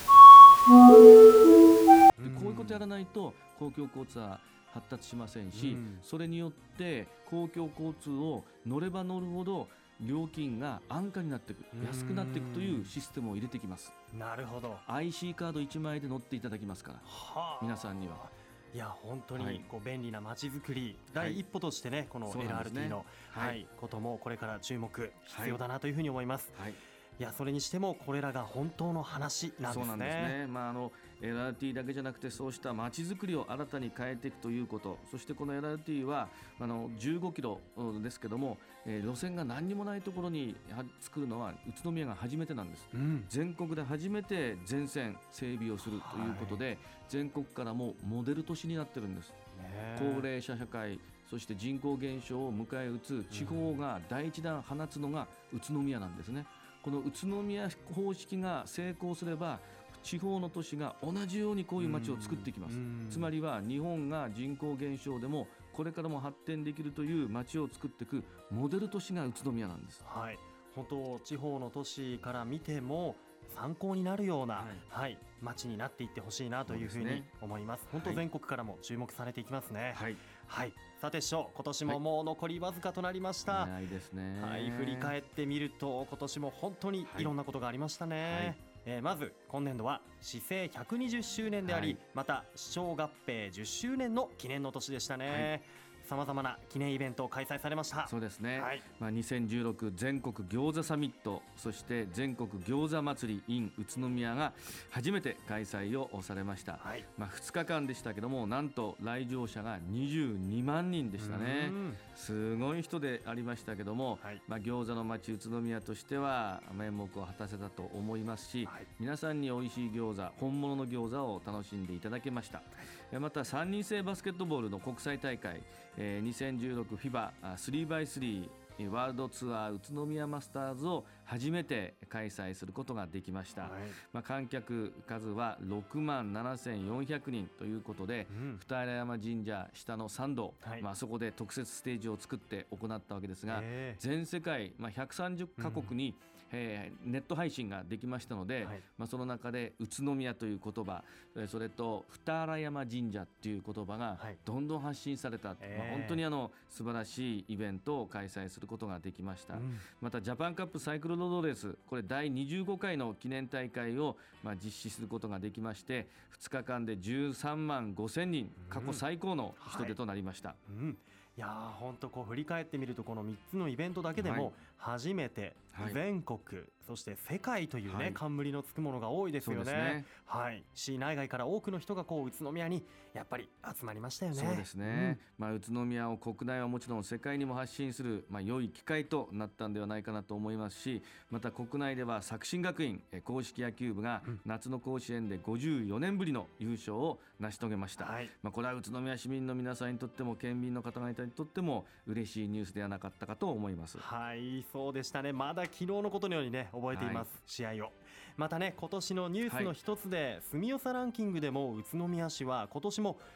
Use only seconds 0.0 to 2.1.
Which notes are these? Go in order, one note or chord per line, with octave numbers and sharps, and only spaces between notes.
C#6
B3
A4
E4
G5